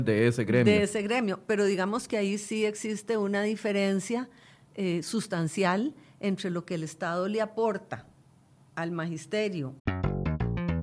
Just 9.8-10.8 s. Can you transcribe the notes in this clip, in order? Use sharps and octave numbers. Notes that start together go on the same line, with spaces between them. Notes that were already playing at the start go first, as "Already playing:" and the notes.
F#2
F#1
D#2
A#1
F3
E2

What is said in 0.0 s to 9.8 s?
de ese gremio. De ese gremio, pero digamos que ahí sí existe una diferencia eh, sustancial entre lo que el Estado le aporta al magisterio,